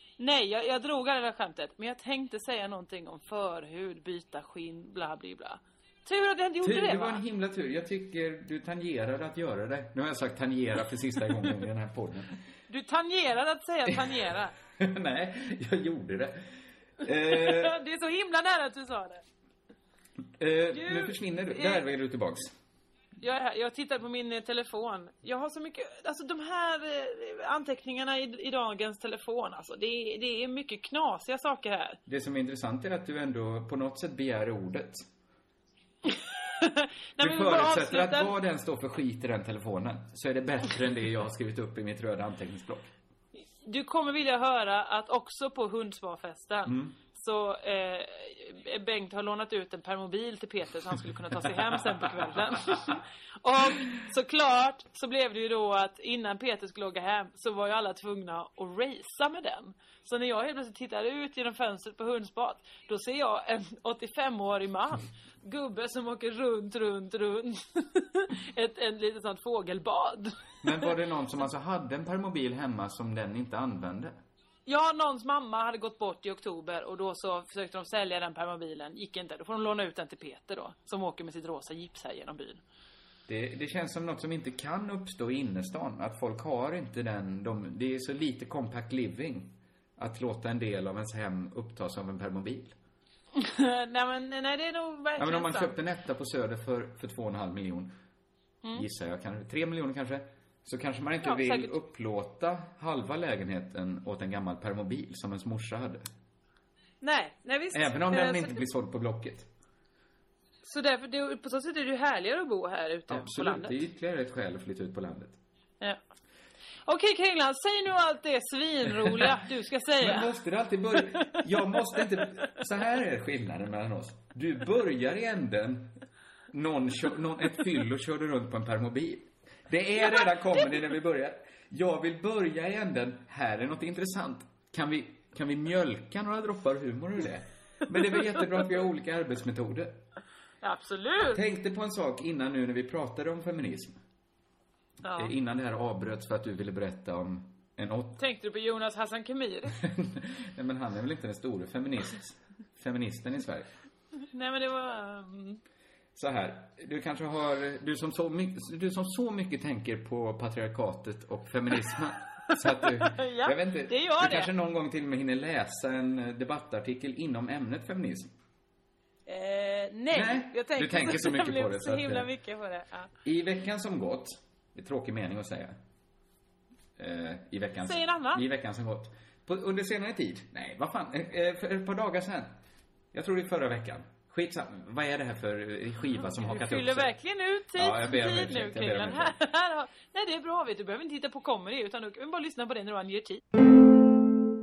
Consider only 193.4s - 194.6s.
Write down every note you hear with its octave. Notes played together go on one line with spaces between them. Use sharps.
A3 C4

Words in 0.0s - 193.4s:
nej jag, jag drog aldrig det där skämtet. Men jag tänkte säga någonting om förhud, byta skinn, bla bla bla. Tur att jag inte gjorde Tur, det det var va? en himla tur. Jag tycker du tangerade att göra det. Nu har jag sagt tangera för sista gången i den här podden. Du tangerade att säga tangera. Nej, jag gjorde det. Eh, det är så himla nära att du sa det. eh, Du, nu försvinner du. eh, Där är du tillbaks. Jag, är här, jag tittar på min eh, telefon. Jag har så mycket, alltså de här eh, anteckningarna i, i dagens telefon alltså. Det, är- det är mycket knasiga saker här. Det som är intressant är att du ändå på något sätt begär ordet. Nej, vi bara förutsätter att vad den står för skit i den telefonen så är det bättre än det jag har skrivit upp i mitt röda anteckningsblock. Du kommer vilja höra att också på Hundsparfesten Mm. Så eh, Bengt har lånat ut en permobil till Peter så han skulle kunna ta sig hem sen på kvällen. och såklart så blev det ju då att innan Peter skulle åka hem så var ju alla tvungna att racea med den. Så när jag helt plötsligt tittar ut genom fönstret på Hundspat då ser jag en 85-årig man gubbe som åker runt, runt, runt ett, ett litet sånt fågelbad. Men var det någon som alltså hade en permobil hemma som den inte använde? Ja, någons mamma hade gått bort i oktober och då så försökte de sälja den permobilen. Gick inte. Då får de låna ut den till Peter då. Som åker med sitt rosa gips här genom byn. Det, det känns som något som inte kan uppstå i innerstan. Att folk har inte den, de, det är så lite compact living. Att låta en del av ens hem upptas av en permobil. nej men nej det är nog Ja, verkligen men om man köpte en etta på Söder för, för två och en halv miljon, Mm. gissar jag kanske, tre miljoner kanske, så kanske man inte Ja, vill säkert. upplåta halva lägenheten åt en gammal permobil som ens morsa hade. Nej, nej visst. Även om Eh, den så, inte blir såld på Blocket. Så därför, det, på så sätt är det ju härligare att bo här ute på Absolut, landet. det är ytterligare ett skäl att flytta ut på landet. Ja. Okej Kringlan, säg nu allt det svinroliga du ska säga. Men måste det alltid börja... Jag måste inte... Så här är skillnaden mellan oss. Du börjar i änden, någon, kör, någon ett fyllo körde runt på en permobil. Det är redan comedy när vi börjar. Jag vill börja i änden, här är något intressant. Kan vi, kan vi mjölka några droppar humor ur det? Men det är väl jättebra att vi har olika arbetsmetoder. Absolut. Tänkte på en sak innan nu när vi pratade om feminism. Ja. Eh, Innan det här avbröts för att du ville berätta om en åt... Tänkte du på Jonas Hassan Khemiri? Nej men han är väl inte den store feminist, feministen i Sverige. Nej men det var... mm. Så här, du kanske har, du som så mycket, du som så mycket tänker på patriarkatet och feminismen. Så att du, Ja, jag vet inte, det gör du det. kanske någon gång till och med hinner läsa en debattartikel inom ämnet feminism. Eh, nej, Nej, jag tänker du tänker så mycket nämligen på det, så Så att, himla eh, mycket på det. Ja. I veckan som gått, det är tråkig mening att säga. Eh, I veckan, Säg en annan. I veckan som gått. På, under senare tid, nej vad fan, eh, eh, för ett par dagar sedan. Jag tror det är förra veckan. Skitsamma, vad är det här för eh, skiva som Du hakat upp fyller sig? verkligen ut tid, Ja, jag ber om tid nu Kringlan. Här, här, har- Nej det är bra vet du, du behöver inte titta på comedy utan du kan bara lyssna på det när du har ger tid.